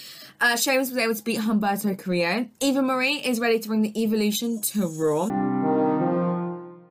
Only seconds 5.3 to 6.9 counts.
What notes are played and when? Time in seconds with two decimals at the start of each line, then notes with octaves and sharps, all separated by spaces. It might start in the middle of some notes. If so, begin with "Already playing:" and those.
Already playing: C3 G3 D4 F4
5.61 D#3
5.98 F3